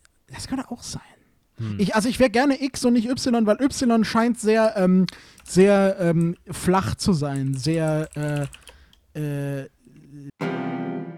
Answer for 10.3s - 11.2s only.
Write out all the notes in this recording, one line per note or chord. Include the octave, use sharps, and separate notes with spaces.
E2 C3 F3 G3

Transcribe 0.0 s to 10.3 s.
Das könnte auch sein. Hm. Ich, also ich wäre gerne X und nicht Y, weil Y scheint sehr, ähm, sehr ähm, flach zu sein, sehr, äh, äh,